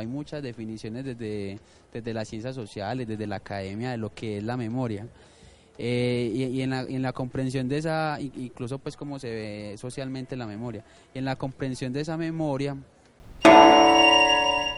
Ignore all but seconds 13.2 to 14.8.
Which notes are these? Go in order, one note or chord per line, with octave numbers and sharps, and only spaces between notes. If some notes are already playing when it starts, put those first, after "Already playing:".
D3 E4 C#5 A#5 B5 F7